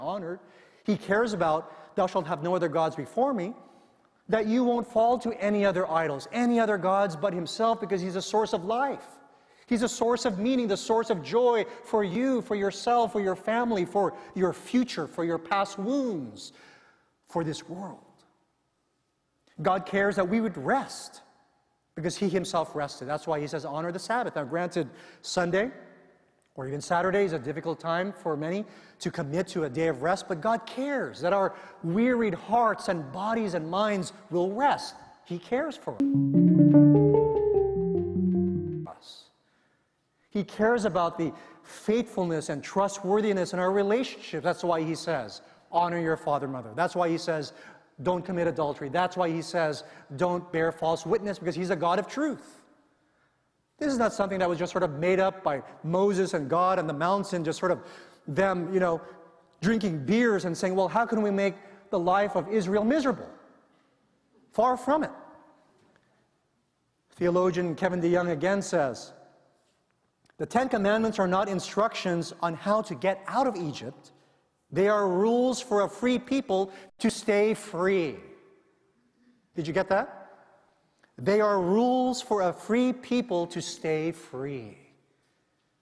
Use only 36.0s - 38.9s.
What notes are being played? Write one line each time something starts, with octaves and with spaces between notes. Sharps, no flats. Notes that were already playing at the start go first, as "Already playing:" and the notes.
Already playing: C#4
C#3
F3 D4
D#4
D3 D4
D3 D4
D2 G#4
C2 A4
C2 G#4
C2 G4
F3
F#2 F4
F#3
F#2 F4
D#3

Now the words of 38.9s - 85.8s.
us. He cares about the faithfulness and trustworthiness in our relationships. That's why He says, honor your father and mother. That's why He says, don't commit adultery. That's why He says, don't bear false witness, because He's a God of truth. This is not something that was just sort of made up by Moses and God and the mountain, just sort of them, you know, drinking beers and saying, well, how can we make the life of Israel miserable? Far from it. Theologian Kevin DeYoung again says, the Ten Commandments are not instructions on how to get out of Egypt. They are rules for a free people to stay free. Did you get that? They are rules for a free people to stay free.